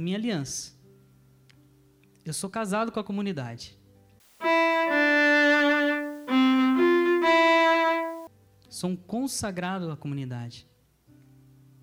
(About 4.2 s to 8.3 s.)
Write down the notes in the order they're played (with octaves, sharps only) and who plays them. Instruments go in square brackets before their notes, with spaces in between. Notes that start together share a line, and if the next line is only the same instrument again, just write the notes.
[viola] E4
D4
C4
F4
E4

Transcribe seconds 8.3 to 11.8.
Sou um consagrado à comunidade.